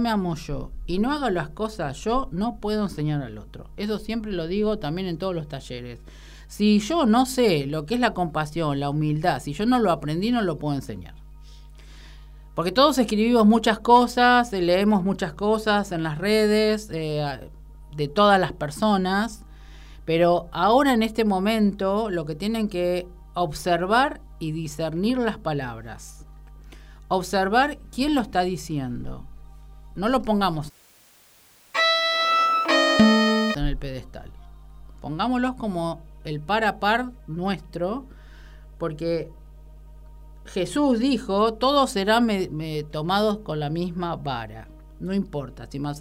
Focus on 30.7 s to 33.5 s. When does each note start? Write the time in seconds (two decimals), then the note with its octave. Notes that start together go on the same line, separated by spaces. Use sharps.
31.75 E5
32.17 E6
32.68 C#4 E4 D#5
32.99 A3 A4